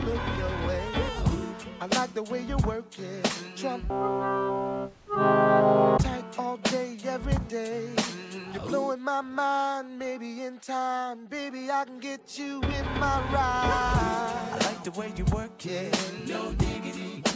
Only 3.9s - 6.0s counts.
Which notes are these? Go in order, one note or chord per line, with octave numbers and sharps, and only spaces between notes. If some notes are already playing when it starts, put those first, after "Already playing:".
Already playing: C3 G3
G#4
G4
G#4
C3 D#3 G#3 G4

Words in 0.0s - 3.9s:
look your way. I like the way you work it, trump